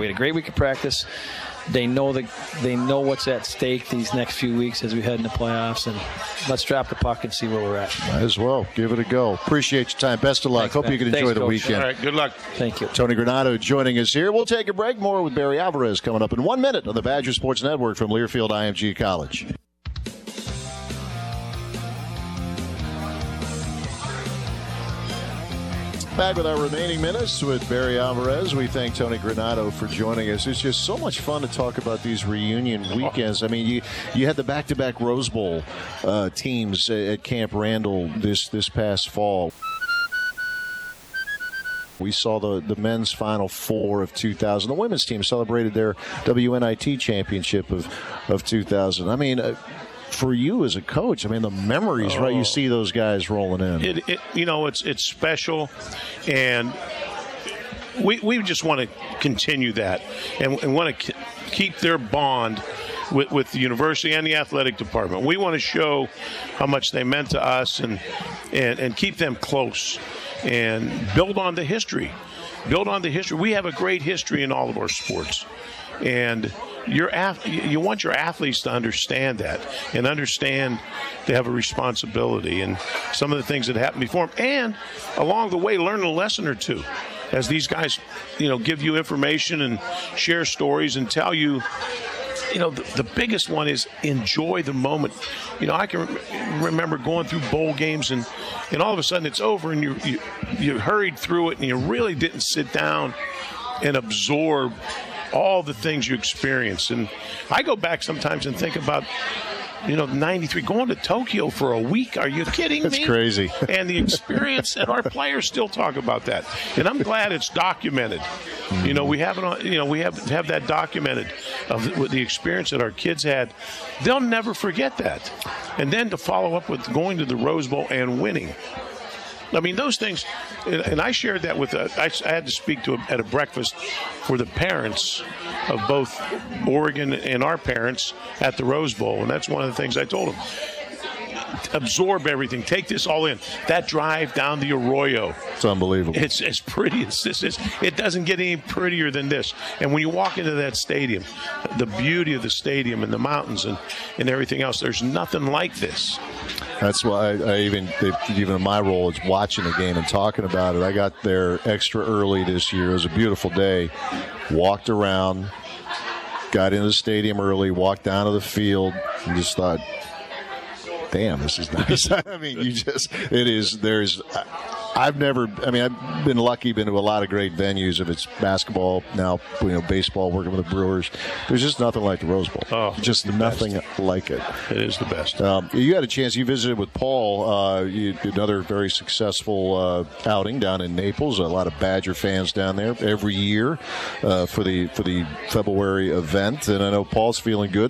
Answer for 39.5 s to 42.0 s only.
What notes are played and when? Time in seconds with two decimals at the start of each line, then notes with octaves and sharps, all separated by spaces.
39.62 E6
39.80 F#6
39.88 F6
40.12 F#6
40.38 F#6
41.14 G6
41.27 G#6
41.40 F#6
41.52 G6
41.64 F#6